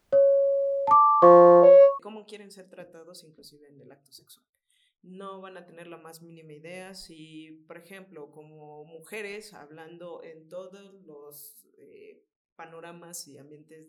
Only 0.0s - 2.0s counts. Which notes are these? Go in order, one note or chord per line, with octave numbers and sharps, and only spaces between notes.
C#5
A5 D6
F3 C#6
C#5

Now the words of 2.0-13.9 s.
cómo quieren ser tratados inclusive en el acto sexual. No van a tener la más mínima idea si, por ejemplo, como mujeres, hablando en todos los eh, panoramas y ambientes